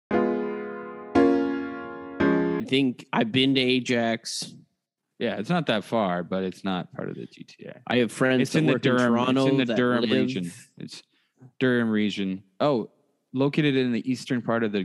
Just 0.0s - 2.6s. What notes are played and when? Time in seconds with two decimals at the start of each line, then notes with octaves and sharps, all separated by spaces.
0.11 G#3 B3 F4
1.15 A#3 C#4 F4
2.20 F3 G#3 C#4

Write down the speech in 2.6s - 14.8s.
think I've been to Ajax. Yeah, it's not that far, but it's not part of the GTA. I have friends It's in the Durham. Toronto. it's in the Durham live- region. It's Durham region. Oh, located in the eastern part of the